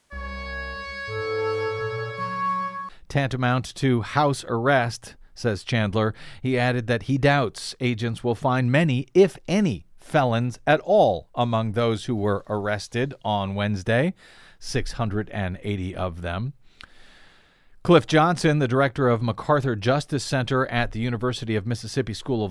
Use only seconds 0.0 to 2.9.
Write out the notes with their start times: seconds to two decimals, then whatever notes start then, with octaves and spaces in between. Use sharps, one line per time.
0.13 C2 C#5
1.08 G#2 A4
1.79 A#2
2.18 F#3 C#6